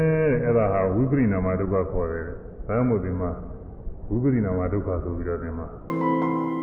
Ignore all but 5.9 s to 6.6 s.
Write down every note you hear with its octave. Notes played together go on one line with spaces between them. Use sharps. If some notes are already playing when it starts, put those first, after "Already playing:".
Already playing: E3 A3 C4 E4 C6
B5
C6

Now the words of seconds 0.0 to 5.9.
တဲ့အဲ့ဒါဟာဝိပရိနာမဒုက္ခခေါ်တယ်။ဒါမှမဟုတ်ဒီမှာဝိပရိနာမဒုက္ခဆိုပြီးတော့ဒီမှာ